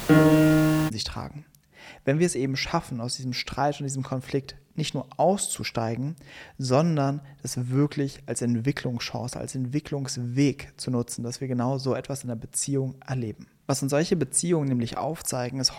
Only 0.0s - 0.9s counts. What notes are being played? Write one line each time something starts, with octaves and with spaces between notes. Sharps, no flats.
D#3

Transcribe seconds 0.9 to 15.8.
sich tragen. Wenn wir es eben schaffen, aus diesem Streit und diesem Konflikt nicht nur auszusteigen, sondern das wirklich als Entwicklungschance, als Entwicklungsweg zu nutzen, dass wir genau so etwas in der Beziehung erleben. Was uns solche Beziehungen nämlich aufzeigen, ist